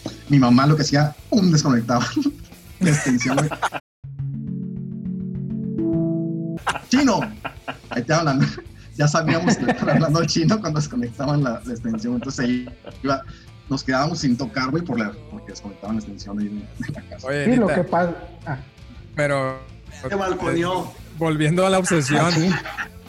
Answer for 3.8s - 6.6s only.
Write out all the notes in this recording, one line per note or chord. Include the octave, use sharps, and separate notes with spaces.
C#3
C#3
A3
F#3
C#3
C#3
A3
F#3
C#3
C#3
A3
F#3
E4
E3